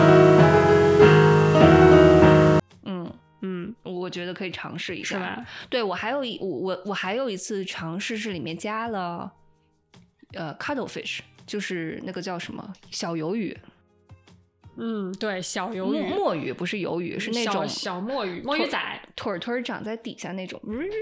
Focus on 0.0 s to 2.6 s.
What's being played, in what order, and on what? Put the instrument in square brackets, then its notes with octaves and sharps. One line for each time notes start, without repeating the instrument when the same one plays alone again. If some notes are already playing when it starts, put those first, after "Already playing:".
Already playing: [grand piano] G#2 D#3 F#3 E4 D#5
F#4
F#2 C#3 E3 E4
G#4
G#4
G#2 D#3 F#3 G#4
D#4
E2 D#3 F#3 E4
F#4
F#4
D#4
G#2 D#3 F#3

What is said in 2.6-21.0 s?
嗯嗯，我觉得可以尝试一下，是吧？对我还有一我我我还有一次尝试是里面加了。呃，cuttlefish 就是那个叫什么？小鱿鱼，嗯，对，小鱿鱼，墨鱼不是鱿鱼，是那种小墨鱼，墨鱼仔，腿腿长在底下那种，